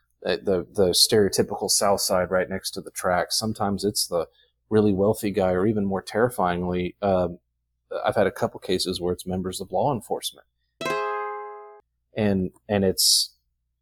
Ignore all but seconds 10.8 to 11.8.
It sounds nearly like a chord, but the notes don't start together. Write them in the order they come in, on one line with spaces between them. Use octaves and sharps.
E5 C5 G#4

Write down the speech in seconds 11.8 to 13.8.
and and it's